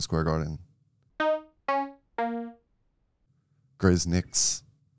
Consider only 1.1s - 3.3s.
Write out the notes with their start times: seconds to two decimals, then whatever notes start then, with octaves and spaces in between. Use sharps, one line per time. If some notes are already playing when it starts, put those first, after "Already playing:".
1.20 D#4
1.68 C#4
2.18 A#3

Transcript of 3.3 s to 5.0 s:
Grizz Knicks.